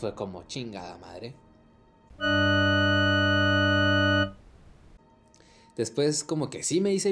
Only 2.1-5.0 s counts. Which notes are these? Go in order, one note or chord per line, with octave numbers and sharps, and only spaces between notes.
G2 D4 D#5 F#6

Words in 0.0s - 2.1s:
fue como chingada madre.